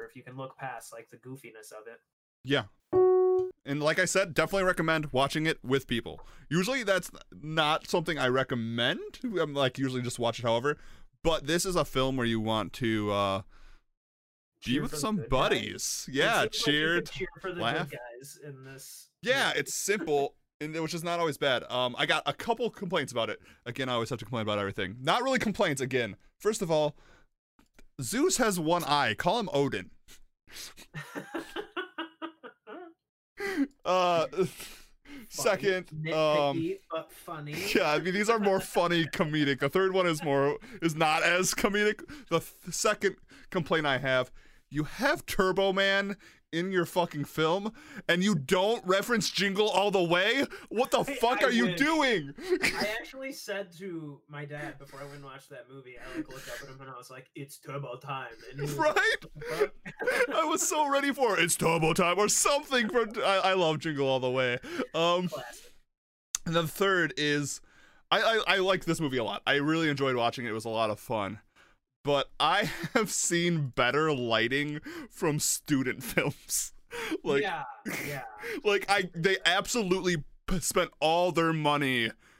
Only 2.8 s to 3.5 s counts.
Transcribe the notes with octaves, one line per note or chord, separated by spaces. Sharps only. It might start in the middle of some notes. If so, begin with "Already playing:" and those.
F#4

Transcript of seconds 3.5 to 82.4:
And like I said, definitely recommend watching it with people. Usually that's not something I recommend. I'm like usually just watch it however. But this is a film where you want to uh be Cheer with some good guys. buddies. Yeah, seems like cheer. for the laugh. good guys in this. Yeah, it's simple, and which is not always bad. Um, I got a couple complaints about it. Again, I always have to complain about everything. Not really complaints. Again, first of all, Zeus has one eye. Call him Odin. Uh, second, um, but funny. yeah, I mean these are more funny comedic. The third one is more is not as comedic. The th- second complaint I have, you have Turbo Man in your fucking film and you don't reference Jingle All the Way? What the fuck I are you doing? I actually said to my dad before I went and watched that movie, I like looked up at him and I was like, "It's turbo time." And was like, right? "What the fuck?" I was so ready for it. It's Turbo Time or something from I, I love Jingle All the Way. Um Classic. And then the third is I, I I like this movie a lot. I really enjoyed watching it. It was a lot of fun. But I have seen better lighting from student films. like yeah, yeah. like I they absolutely p- spent all their money